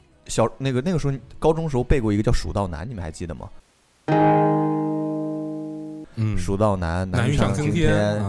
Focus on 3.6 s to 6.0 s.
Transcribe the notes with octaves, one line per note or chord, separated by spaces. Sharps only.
D#3 G#3